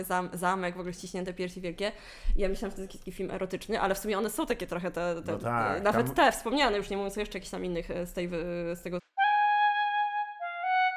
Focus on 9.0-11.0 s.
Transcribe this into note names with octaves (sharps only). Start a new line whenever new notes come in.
G5
G#5
F5
F#5